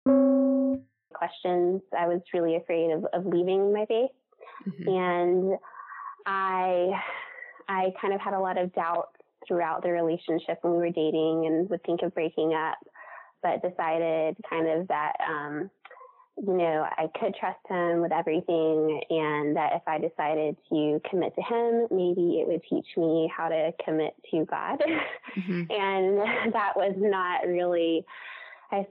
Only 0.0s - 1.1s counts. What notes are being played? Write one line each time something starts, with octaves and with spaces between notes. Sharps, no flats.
C4 C#5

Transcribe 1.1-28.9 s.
questions. I was really afraid of, of leaving my faith, mm-hmm. and I I kind of had a lot of doubts throughout the relationship when we were dating and would think of breaking up, but decided kind of that, um, you know, I could trust him with everything and that if I decided to commit to him, maybe it would teach me how to commit to God. Mm-hmm. and that was not really, I